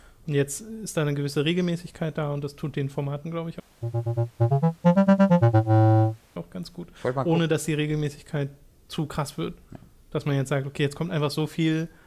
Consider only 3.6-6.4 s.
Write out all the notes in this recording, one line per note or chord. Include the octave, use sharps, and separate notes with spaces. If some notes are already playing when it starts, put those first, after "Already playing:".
A#2
A#2
A#2
A#2
A#2
C#3
E3
F3
G3
G3
G3
F3
A#2
A2
A2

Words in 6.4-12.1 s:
auch ganz gut. Ohne dass die Regelmäßigkeit zu krass wird. Ja. Dass man jetzt sagt, okay, jetzt kommt einfach so viel